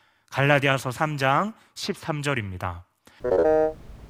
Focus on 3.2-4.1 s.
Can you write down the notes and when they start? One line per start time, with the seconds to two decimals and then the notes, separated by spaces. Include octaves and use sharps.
3.24 B2
3.31 F#2
3.37 E2
3.44 D#3